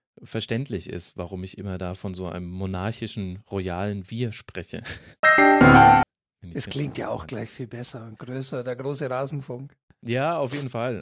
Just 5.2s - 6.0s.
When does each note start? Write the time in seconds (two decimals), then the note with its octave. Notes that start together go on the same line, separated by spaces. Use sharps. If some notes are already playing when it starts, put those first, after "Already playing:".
5.23 D#5 E6 G6 A#6 C7
5.38 D4 G4 C7
5.61 D2 A2 B3 C4 F6
5.74 F#5 G5 A5